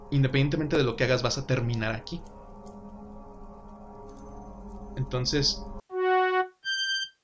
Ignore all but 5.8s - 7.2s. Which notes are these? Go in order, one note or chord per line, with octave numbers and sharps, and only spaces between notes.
F#4
G6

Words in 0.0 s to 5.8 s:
independientemente de lo que hagas vas a terminar aquí. Entonces,